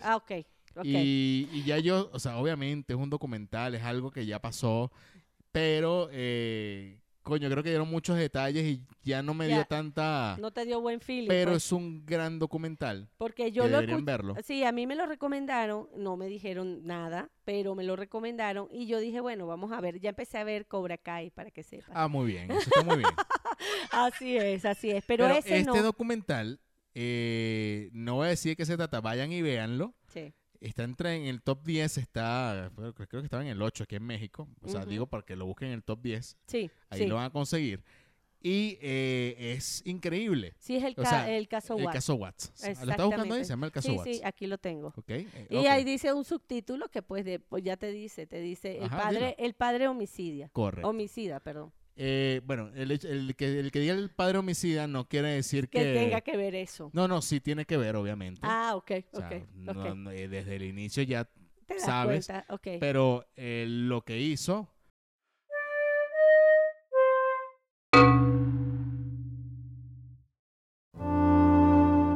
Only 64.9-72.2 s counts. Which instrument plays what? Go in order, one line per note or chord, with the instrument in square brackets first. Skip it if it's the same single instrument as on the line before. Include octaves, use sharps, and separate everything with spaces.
[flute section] D5
D#5
C5
[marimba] D2 B2 C#4 B4
[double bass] F2 D4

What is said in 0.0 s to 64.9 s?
ah ok. Y, y ya yo, o sea, obviamente es un documental, es algo que ya pasó, pero, eh, coño, creo que dieron muchos detalles y ya no me Ya. dio tanta... no te dio buen feeling. pero pues, es un gran documental. porque yo que lo deberían verlo. Sí, a mí me lo recomendaron, no me dijeron nada, pero me lo recomendaron y yo dije, bueno, vamos a ver, ya empecé a ver Cobra Kai para que sepas. Ah, muy bien, eso está muy bien. Así es, así es, pero, ese este no. documental Eh, no voy a decir de qué se trata, vayan y véanlo. Sí. Está entre en el top 10, está, creo creo que estaba en el 8 aquí en México. O sea, digo para que lo busquen en el top 10. Sí, Ahí sí. lo van a conseguir. Y eh, es increíble. Sí, es el, O ca- sea, el caso El Watts. caso Watts. ¿Lo estás buscando ahí? Se llama el caso sí, Watts. Sí, aquí lo tengo. Ok, eh, Y ahí dice un subtítulo que pues, de, pues ya te dice, te dice el padre, dilo. el padre homicidia. Correcto. Homicida, perdón. Eh, bueno, el, el que, el que diga el padre homicida no quiere decir Que que... tenga que ver eso. No, no, sí tiene que ver, obviamente. Ah, ok, O sea, ok, no- ok. no, eh, desde el inicio ya Te sabes, pero eh, lo que hizo